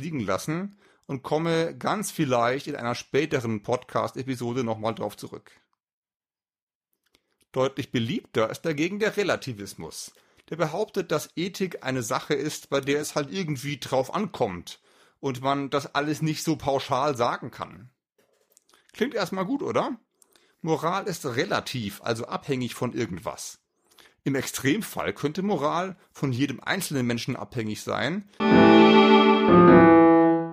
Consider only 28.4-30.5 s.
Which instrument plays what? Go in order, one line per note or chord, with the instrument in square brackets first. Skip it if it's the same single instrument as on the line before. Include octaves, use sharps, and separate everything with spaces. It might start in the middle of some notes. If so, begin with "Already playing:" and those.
Already playing: [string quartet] A3 D4 G4
[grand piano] E3
F3
E3